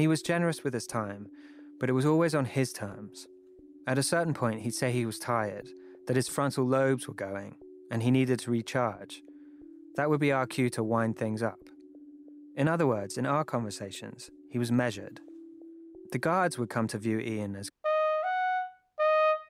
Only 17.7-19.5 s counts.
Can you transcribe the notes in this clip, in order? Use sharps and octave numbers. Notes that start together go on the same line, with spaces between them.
D#5
F#5
D#5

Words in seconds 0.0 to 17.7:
he was generous with his time, but it was always on his terms. At a certain point, he'd say he was tired, that his frontal lobes were going, and he needed to recharge. That would be our cue to wind things up. In other words, in our conversations, he was measured. The guards would come to view Ian as